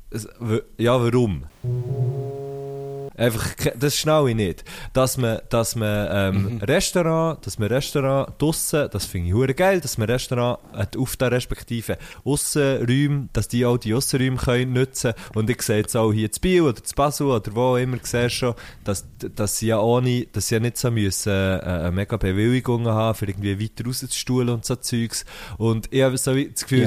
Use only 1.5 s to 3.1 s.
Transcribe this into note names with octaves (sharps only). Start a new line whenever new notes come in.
B2
C#3
B2
C#3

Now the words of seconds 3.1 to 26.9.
Einfach, das schnau ich nicht. Dass man, dass man, ähm, Restaurant, dass man Restaurant draussen, das finde ich hure geil, dass man Restaurant hat auf der respektive Aussenräume, dass die auch die Aussenräume können nutzen. Und ich sehe jetzt auch hier zu Biel oder zu Basel oder wo auch immer, sehe schon, dass, dass sie ja ohne, dass sie ja nicht so müssen, äh, eine mega Bewilligung haben, für irgendwie weiter rauszustuhlen und so Zeugs. Und ich habe so das Gefühl, Ja.